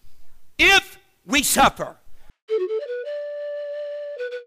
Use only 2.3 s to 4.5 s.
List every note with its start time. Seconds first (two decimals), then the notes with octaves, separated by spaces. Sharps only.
2.49 A4
2.59 F#4
2.68 A4
2.80 D5
2.87 B4
3.05 D5
4.18 B4
4.31 B4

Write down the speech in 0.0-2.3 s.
If we suffer